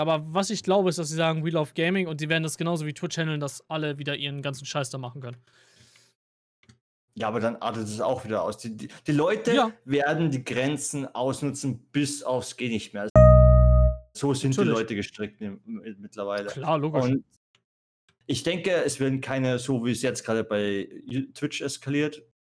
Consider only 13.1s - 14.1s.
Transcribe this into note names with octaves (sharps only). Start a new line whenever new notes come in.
B1 D#5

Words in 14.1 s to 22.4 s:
So sind Natürlich. die Leute gestrickt mittlerweile. Klar, logisch. Und ich denke, es werden keine, so wie es jetzt gerade bei Twitch eskaliert,